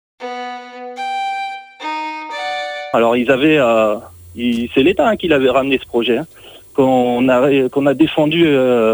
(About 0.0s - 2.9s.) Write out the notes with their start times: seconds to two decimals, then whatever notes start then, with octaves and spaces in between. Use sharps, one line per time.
0.20 B3
0.96 G5
1.80 D#4
2.31 D5 F#5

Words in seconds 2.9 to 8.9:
Alors, ils avaient, c'est l'État hein, qui l'avait ramené ce projet, hein, qu'on a, ré- qu'on a défendu